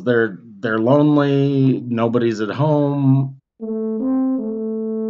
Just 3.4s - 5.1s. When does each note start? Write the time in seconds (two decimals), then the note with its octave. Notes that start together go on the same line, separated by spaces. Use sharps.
3.61 A3
4.00 C4
4.38 A3